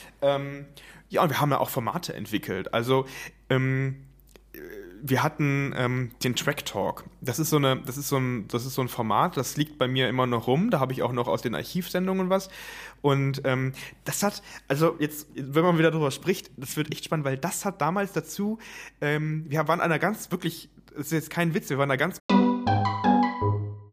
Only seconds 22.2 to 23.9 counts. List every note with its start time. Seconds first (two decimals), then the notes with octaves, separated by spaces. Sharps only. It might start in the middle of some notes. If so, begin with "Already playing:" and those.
22.29 G3 B3 B4
22.67 G#2 G5
22.85 B5
23.04 G3 B3 G#5
23.23 B5
23.41 G#2